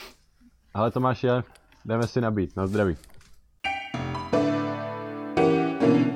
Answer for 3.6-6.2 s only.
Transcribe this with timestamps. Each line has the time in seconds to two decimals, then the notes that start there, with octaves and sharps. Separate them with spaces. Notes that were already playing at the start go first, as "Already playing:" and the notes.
3.64 G5 B6 C#7 D7 F7
3.94 F1
4.15 B5
4.33 A2 D3 A3 B4 D5 E5
5.37 E3 C#4 G4 A#4 F#5 C#7
5.80 B2 D3 E3 A#3 C#4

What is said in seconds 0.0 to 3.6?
Ale Tomáš je, jdeme si nabít, na zdraví.